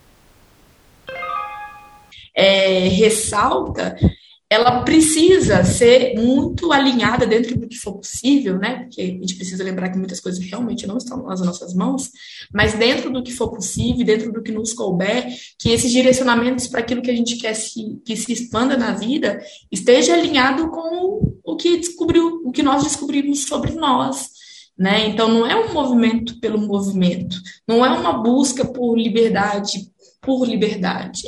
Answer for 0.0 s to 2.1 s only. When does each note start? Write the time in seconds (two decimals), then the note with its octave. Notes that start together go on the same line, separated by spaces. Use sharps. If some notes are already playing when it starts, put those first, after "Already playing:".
1.09 C5
1.15 F5
1.22 D#6
1.29 D6
1.36 G#5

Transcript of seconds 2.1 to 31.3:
é, ressalta, ela precisa ser muito alinhada dentro do que for possível, né? Porque a gente precisa lembrar que muitas coisas realmente não estão nas nossas mãos, mas dentro do que for possível, dentro do que nos couber, que esses direcionamentos para aquilo que a gente quer se, que se expanda na vida esteja alinhado com o que descobriu, o que nós descobrimos sobre nós. Né? Então, não é um movimento pelo movimento, não é uma busca por liberdade por liberdade.